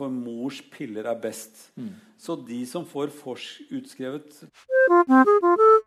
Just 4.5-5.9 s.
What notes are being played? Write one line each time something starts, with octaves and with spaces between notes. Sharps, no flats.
C5
F4
C4
G#4
F4
A4